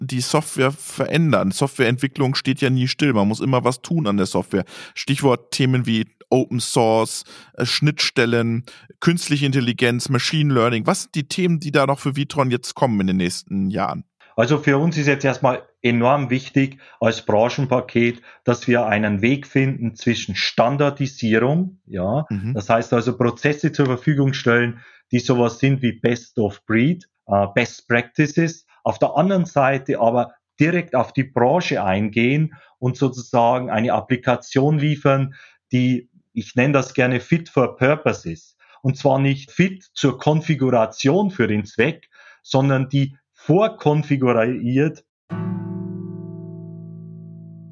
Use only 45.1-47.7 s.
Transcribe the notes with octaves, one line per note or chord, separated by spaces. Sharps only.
A2 E3 F#3 A3